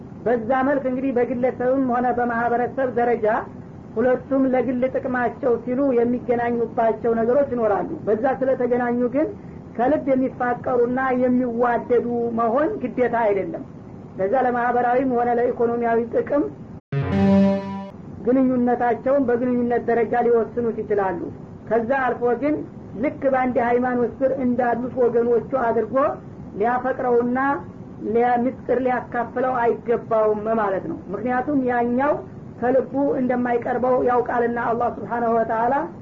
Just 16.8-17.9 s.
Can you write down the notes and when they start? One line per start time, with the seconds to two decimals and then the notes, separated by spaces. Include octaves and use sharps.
16.92 C#3
17.02 F#2
17.12 G3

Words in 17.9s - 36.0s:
ግንኙነታቸውን በግንኙነት ደረጃ ሊወስኑት ይችላሉ። ከዛ አልፎ ግን ልክ በአንድ ሃይማኖት ስር እንዳሉት ወገኖቹ አድርጎ ሊያፈቅረውና ምስጢር ሊያካፍለው አይገባውም ማለት ነው። ምክንያቱም ያኛው ከልቡ እንደማይቀርበው ያውቃልና አላህ ስብሓናሁ ወተላ